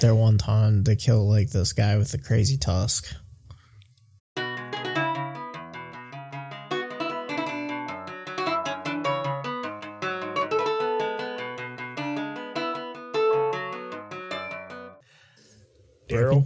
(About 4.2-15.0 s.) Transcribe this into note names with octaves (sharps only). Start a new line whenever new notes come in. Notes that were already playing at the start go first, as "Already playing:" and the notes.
B2 F#4
G#3
B2 G#4
F#4
C#3 E4
C#3
B3
E2
B2
B2
C#3
C#3
G#3
B3 F#4
G#3
E4
B3
B2 D4
E4
B2 D4
B2
F#2
F#3
F#3
F#4
F#2 E4
F#2 C#4
E3 D4
C#3 C#5
C#3
B3
G#2
G#2
F#3
G#2
C#5
G#2
A4
A3 B4
A4
B3
G#3
B3
B2
B2
B2
C#3 D4
G#3
B3
B3 E4
B3
B3
A3 A4
C#3
F#3
B3
G#2
F#3
F#2 D5
F#2
B3